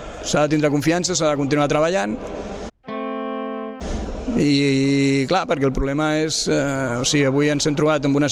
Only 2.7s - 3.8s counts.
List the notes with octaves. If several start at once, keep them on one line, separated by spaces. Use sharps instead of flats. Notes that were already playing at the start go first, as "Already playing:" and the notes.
A3 C4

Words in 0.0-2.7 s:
s'ha de tindre confiança, s'ha de continuar treballant,